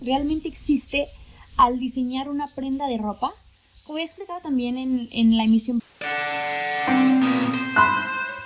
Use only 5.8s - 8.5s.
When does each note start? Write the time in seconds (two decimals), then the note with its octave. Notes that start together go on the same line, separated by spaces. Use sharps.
6.02 D5 F#5
6.87 C4
7.22 A#2 B3
7.54 C5
7.76 B5 C6 F#6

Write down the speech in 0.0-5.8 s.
realmente existe al diseñar una prenda de ropa? como he explicado también en, en la emisión